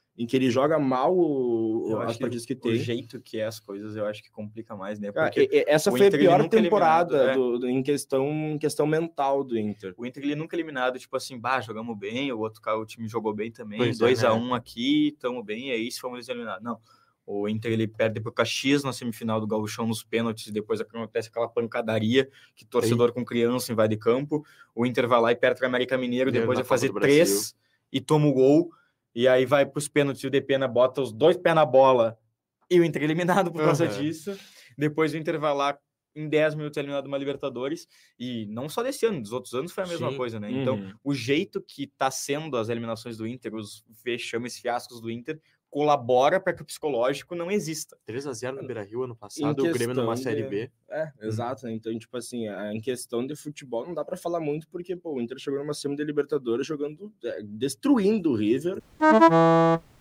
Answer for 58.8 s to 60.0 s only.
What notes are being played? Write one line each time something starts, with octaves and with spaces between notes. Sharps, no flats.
D#4
A3
E4
E3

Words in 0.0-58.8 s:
em que ele joga mal o- Eu as acho partidas que o tem. jeito que é as coisas, eu acho que complica mais, né? Porque essa o foi a Inter, pior é temporada eliminado, do- do- em, questão, em questão mental do Inter. o Inter ele nunca é eliminado, tipo assim, bah, jogamos bem, o outro cara, o time jogou bem também, Pois é, 2x1 né? aqui, tamo bem, e aí se fomos eliminados. Não. O Inter ele perde pro Caxias na semifinal do Gauchão nos pênaltis, e depois acontece aquela pancadaria que torcedor com criança invade campo. O Inter vai lá e perde para América Mineiro, depois vai fazer três e toma o gol. E aí vai para os pênaltis e o Depena bota os dois pés na bola e o Inter é eliminado por causa Aham. disso. Depois o Inter vai lá em 10 minutos é eliminado uma Libertadores. E não só desse ano, dos outros anos foi a mesma Sim. coisa, né? Então, Uhum. o jeito que tá sendo as eliminações do Inter, os vexames fiascos do Inter, colabora para que o psicológico não exista. 3x0 no Beira Rio ano Em passado, o Grêmio numa questão Série de- B. É, exato. né? Então, tipo assim, a- em questão de futebol não dá pra falar muito, porque pô, o Inter chegou numa semi de Libertadores jogando, é, destruindo o River.